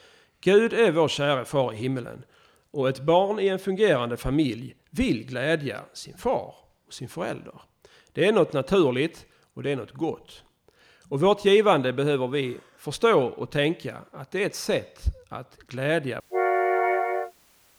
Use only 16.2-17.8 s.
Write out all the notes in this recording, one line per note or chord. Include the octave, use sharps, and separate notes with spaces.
F#4 A#4 D5 F5